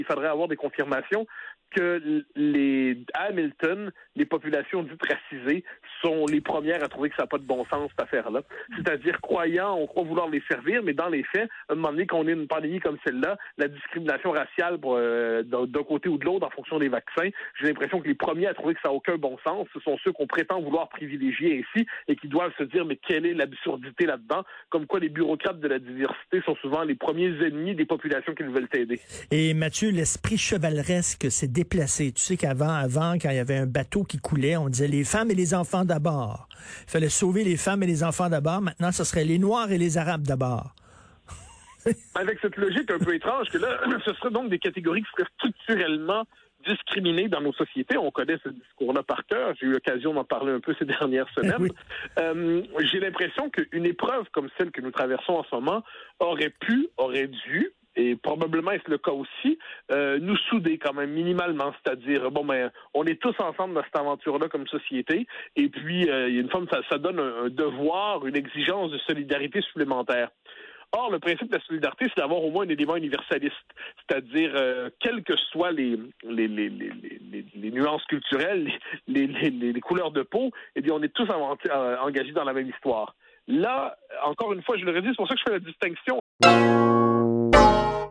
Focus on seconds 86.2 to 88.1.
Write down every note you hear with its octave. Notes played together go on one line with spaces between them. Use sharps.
A#2 C#4 F#4 C5 F5 E6 F6
G1 G#3 C4 A#4 D5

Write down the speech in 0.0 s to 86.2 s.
faudrait avoir des confirmations, que les Hamilton, les populations dites racisées sont les premières à trouver que ça n'a pas de bon sens cette affaire-là. C'est-à-dire croyant, on croit vouloir les servir, mais dans les faits, à un moment donné qu'on ait une pandémie comme celle-là, la discrimination raciale euh, d'un côté ou de l'autre en fonction des vaccins, j'ai l'impression que les premiers à trouver que ça n'a aucun bon sens, ce sont ceux qu'on prétend vouloir privilégier ainsi et qui doivent se dire mais quelle est l'absurdité là-dedans, comme quoi les bureaucrates de la diversité sont souvent les premiers ennemis des populations qui veulent aider. Et Mathieu, l'esprit chevaleresque, c'est Tu sais qu'avant, avant, quand il y avait un bateau qui coulait, on disait les femmes et les enfants d'abord. Il fallait sauver les femmes et les enfants d'abord. Maintenant, ce serait les Noirs et les Arabes d'abord. Avec cette logique un peu étrange que là, ce serait donc des catégories qui seraient structurellement discriminées dans nos sociétés. On connaît ce discours-là par cœur. J'ai eu l'occasion d'en parler un peu ces dernières semaines. Euh, J'ai l'impression qu'une épreuve comme celle que nous traversons en ce moment aurait pu, aurait dû, et probablement est-ce le cas aussi, euh, nous souder quand même minimalement, c'est-à-dire bon ben on est tous ensemble dans cette aventure-là comme société, et puis euh, une forme ça, ça donne un, devoir, une exigence de solidarité supplémentaire. Or, le principe de la solidarité, c'est d'avoir au moins un élément universaliste, c'est-à-dire, euh, quelles que soient les, les, les, les, les nuances culturelles, les, les, couleurs de peau, eh bien, on est tous engagés dans la même histoire. Là, encore une fois, je le redis, c'est pour ça que je fais la distinction